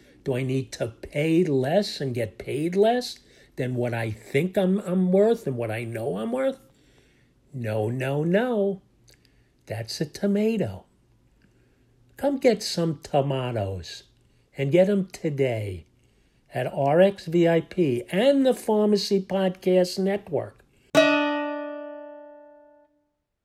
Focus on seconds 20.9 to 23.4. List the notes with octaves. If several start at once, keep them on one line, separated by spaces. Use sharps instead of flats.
D4 D#5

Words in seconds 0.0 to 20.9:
Do I need to pay less and get paid less? Than what I think I'm, I'm worth and what I know I'm worth? No, no, no. That's a tomato. Come get some tomatoes and get them today at RxVIP and the Pharmacy Podcast Network.